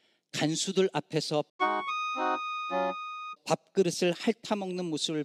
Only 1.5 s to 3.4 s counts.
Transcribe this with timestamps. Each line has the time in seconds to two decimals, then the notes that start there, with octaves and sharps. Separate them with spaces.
1.60 G#3 D#4 F#4 C#6
1.88 D#6
2.16 C4 D#4 F#4
2.71 F#3 C#4 F4